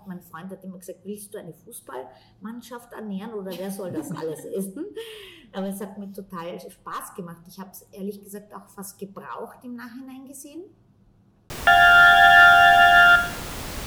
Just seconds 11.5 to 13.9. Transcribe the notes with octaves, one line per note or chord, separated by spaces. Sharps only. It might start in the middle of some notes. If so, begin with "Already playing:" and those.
F5 G5 F6 G#6 A6